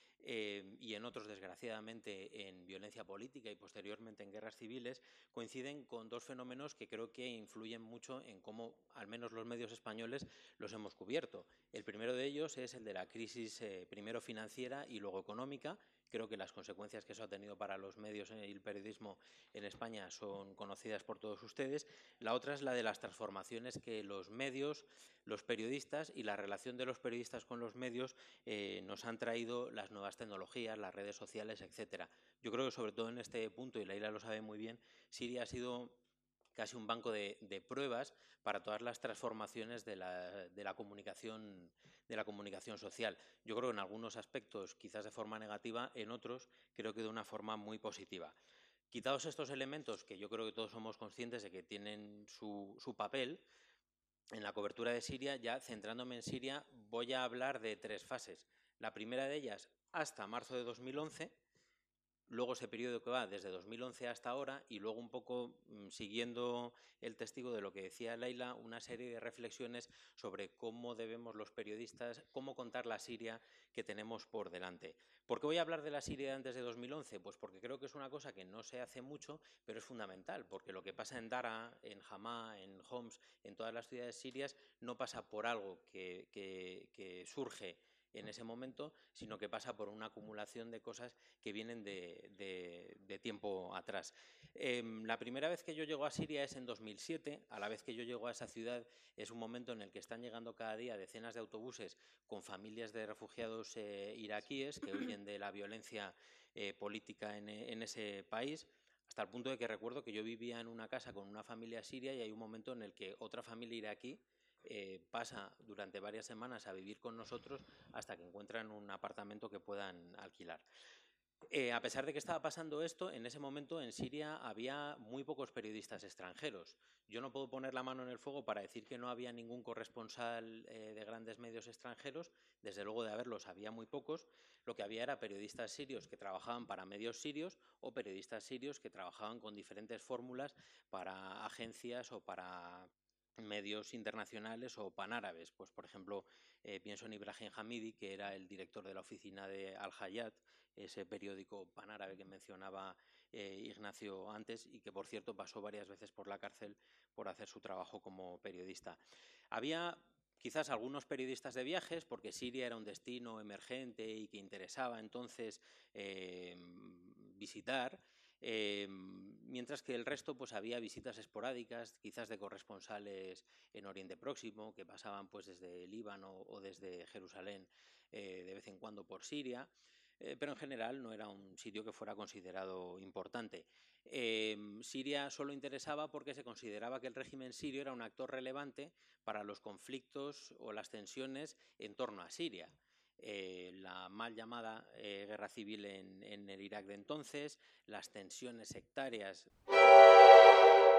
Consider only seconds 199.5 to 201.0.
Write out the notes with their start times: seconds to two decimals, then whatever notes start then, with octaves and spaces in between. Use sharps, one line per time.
199.69 G4 A#4 B4 C#5 E5 G5